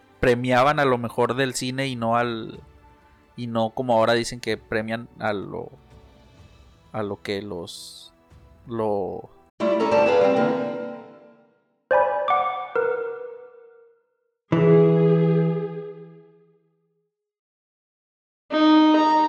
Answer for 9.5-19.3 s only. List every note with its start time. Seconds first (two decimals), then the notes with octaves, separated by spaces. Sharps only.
9.60 G3 A3 E4 F4 D5
9.80 C#4 A4 A#5
9.91 G2 D3 G3 C5 D5 A5
10.06 G#4 B4 F5
10.21 G3 B3 C4
10.36 D3 E3 A#3
11.91 C5 D5 G#5 B5
12.28 F#5 D6
12.76 A#4 B4
14.52 E3 G#4
18.51 D#4
18.96 A#5